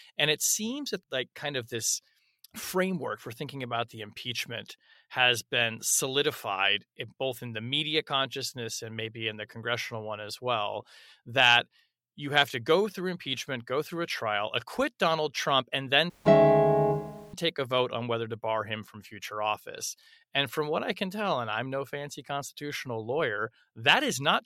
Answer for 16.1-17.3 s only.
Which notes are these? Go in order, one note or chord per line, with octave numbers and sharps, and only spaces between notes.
D2 D#3 G#3 C#4 D#4 E5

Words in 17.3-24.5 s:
take a vote on whether to bar him from future office. And from what I can tell, and I'm no fancy constitutional lawyer, that is not